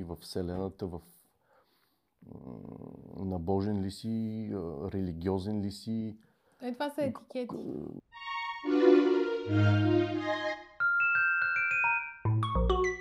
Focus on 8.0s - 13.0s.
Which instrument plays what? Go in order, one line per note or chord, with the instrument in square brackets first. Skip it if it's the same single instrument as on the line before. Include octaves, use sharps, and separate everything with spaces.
[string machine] A#5 C#6
D4 F4 F#4 B4 D5
A#4
G#2 D#4 F5 F6 G6
D#4 F4
D#5 G#5 C6 A#6
[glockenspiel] F6
E7
G6
F#6
D7
D#7
A#5
[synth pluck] A2
C#6
A#1
F#4
B6